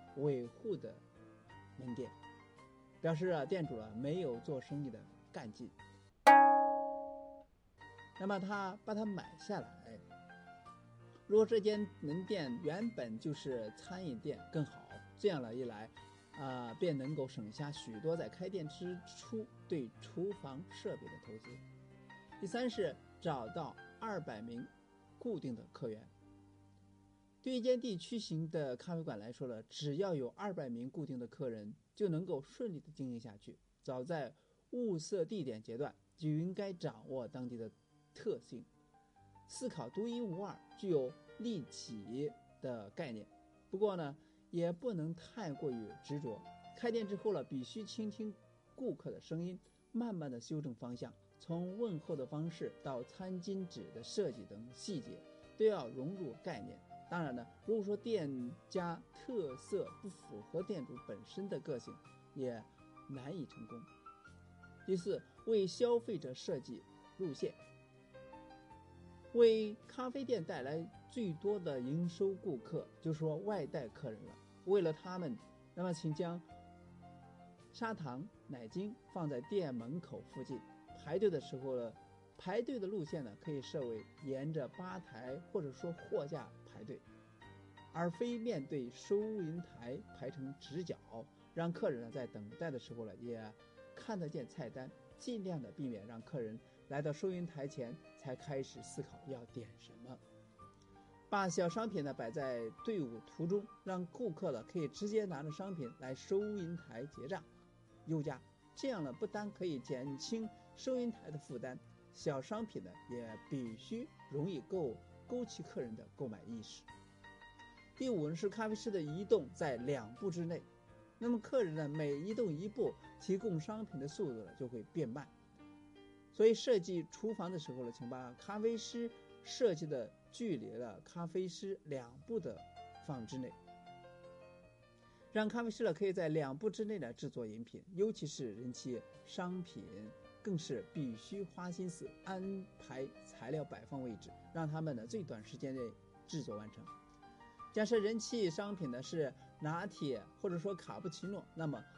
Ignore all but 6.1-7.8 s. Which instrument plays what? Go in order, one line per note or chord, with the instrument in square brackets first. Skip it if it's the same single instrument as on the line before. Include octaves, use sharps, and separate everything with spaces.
[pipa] C#4 D#4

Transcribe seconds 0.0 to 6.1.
维护的门店，表示啊店主啊没有做生意的干劲。